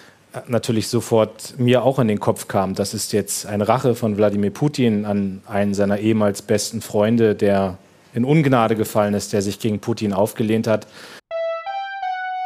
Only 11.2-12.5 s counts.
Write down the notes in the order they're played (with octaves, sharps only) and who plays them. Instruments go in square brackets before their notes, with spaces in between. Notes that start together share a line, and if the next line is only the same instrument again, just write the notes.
[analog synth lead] E5
G5
F#5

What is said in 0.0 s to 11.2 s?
natürlich sofort mir auch in den Kopf kam. Das ist jetzt eine Rache von Wladimir Putin an einen seiner ehemals besten Freunde, der in Ungnade gefallen ist, der sich gegen Putin aufgelehnt hat.